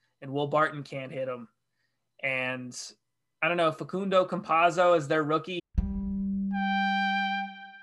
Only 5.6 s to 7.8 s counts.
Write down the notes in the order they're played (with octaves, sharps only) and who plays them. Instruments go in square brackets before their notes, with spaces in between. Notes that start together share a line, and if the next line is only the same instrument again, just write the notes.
[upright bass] G3
[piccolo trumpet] G5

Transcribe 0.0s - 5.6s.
and Will Barton can't hit him. And I don't know, Facundo Campazzo is their rookie.